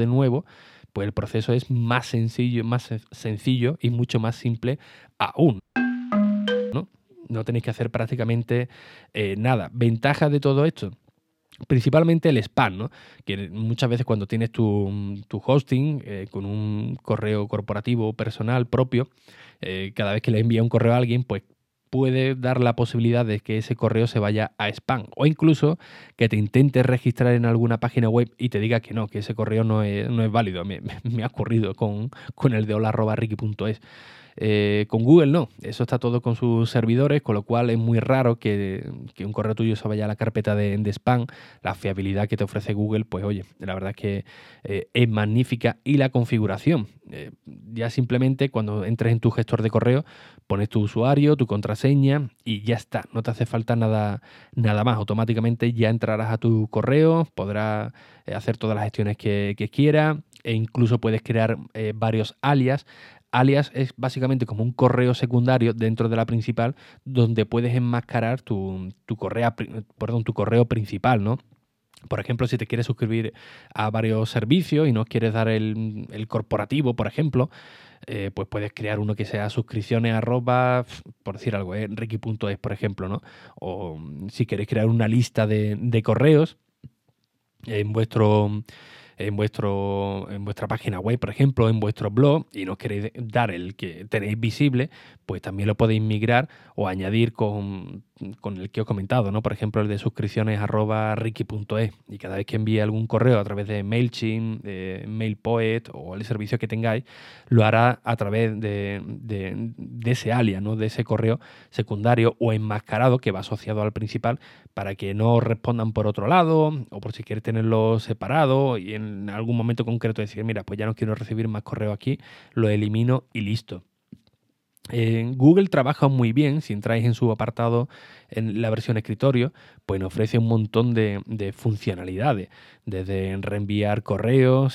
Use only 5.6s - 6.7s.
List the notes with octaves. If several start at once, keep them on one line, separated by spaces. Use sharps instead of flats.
B3
G#3
B4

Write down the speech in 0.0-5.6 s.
de nuevo, pues el proceso es más sencillo, más sencillo y mucho más simple aún,